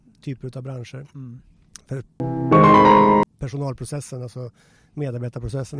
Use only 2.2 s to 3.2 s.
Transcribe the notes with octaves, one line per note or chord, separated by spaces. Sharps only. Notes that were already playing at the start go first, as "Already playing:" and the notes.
Already playing: C3 E3
D#3 G#3 C4 C#6
C6
B5
A#5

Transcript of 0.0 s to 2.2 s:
typer av branscher. Mm. För